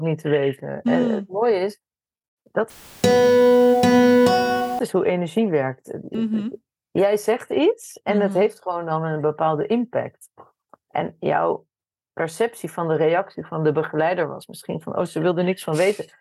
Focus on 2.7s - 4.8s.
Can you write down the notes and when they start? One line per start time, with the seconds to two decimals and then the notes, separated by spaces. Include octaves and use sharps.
3.04 B3
3.83 B3
4.26 F#4